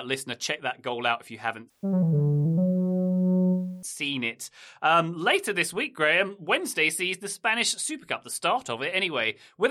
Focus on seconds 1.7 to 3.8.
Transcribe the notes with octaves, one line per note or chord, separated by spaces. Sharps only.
G3
F#3
E3
D3
E3
F#3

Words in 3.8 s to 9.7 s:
seen it. Um, later this week, Graham, Wednesday sees the Spanish Super Cup, the start of it anyway, with